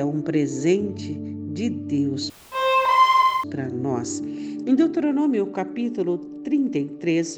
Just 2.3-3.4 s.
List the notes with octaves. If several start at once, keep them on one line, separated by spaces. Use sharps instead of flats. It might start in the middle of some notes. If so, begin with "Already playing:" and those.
C5
C6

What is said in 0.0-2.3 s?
é um presente de Deus